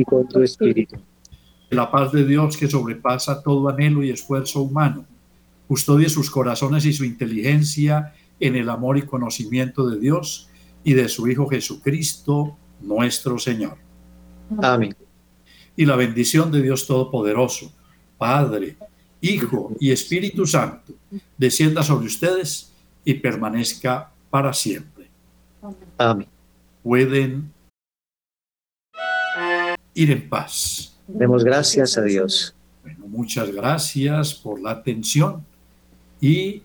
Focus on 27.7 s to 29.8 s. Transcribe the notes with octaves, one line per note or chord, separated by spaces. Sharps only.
E5 F#5
F3 A5